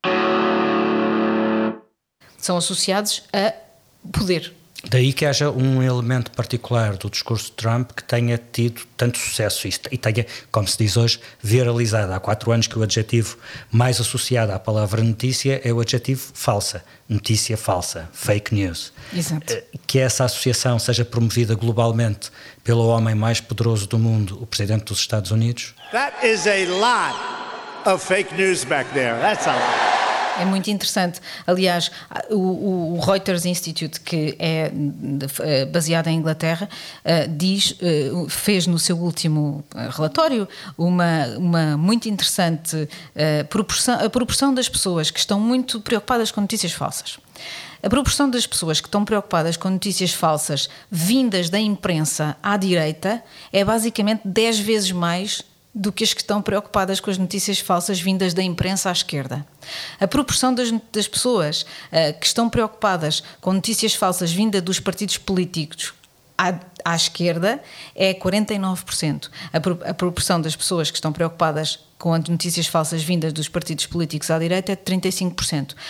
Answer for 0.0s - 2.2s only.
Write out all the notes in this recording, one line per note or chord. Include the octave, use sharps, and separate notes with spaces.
A2 F#3